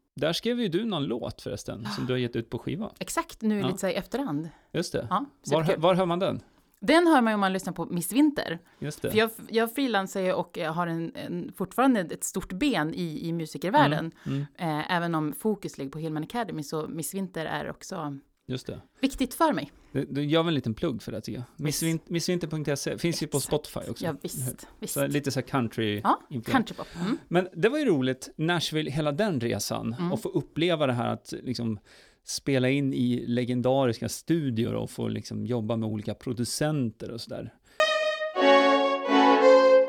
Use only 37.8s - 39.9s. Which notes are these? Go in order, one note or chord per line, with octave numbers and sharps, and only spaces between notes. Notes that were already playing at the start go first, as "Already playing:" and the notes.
Already playing: D#5
A3 C#4 F#4 C#5
A3 C#4 F#4 A4 B4
C5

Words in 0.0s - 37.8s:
Där skrev ju du någon låt förresten, som du har gett ut på skiva. Exakt, nu Ja. lite så i efterhand. Just det. Ja, Var, var hör man den? Den hör man ju om man lyssnar på Miss Winter. Just det. För jag, jag frilansar ju och jag har en, en, fortfarande ett stort ben i, i musikervärlden. Mm, mm, Eh, även om fokus ligger på Hillman Academy så Miss Winter är också just det. viktigt för mig. Du, du gör väl en liten plugg för det tycker jag. Missvinter.se finns ju på. Spotify också. Ja, visst. visst. Så lite så här country Ja, countrypop. Mm. Men det var ju roligt, Nashville, hela den resan. Mm. Och få uppleva det här att liksom spela in i legendariska studior och få liksom jobba med olika producenter och sådär.